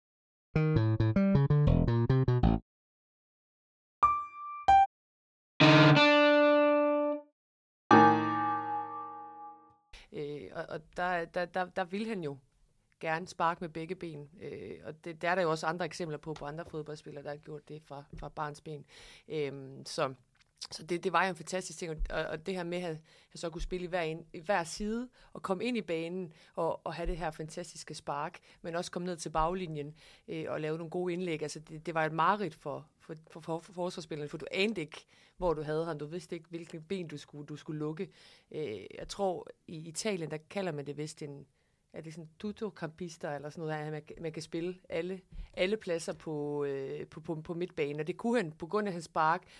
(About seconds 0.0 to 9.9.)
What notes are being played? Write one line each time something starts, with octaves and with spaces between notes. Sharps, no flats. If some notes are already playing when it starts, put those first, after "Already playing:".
D#3
A2
A2
G3
C#3
D3
E1
A#2
C3
B2
A1
D6
G5
D3 D#4
D4
A2 D#3 G#5 D6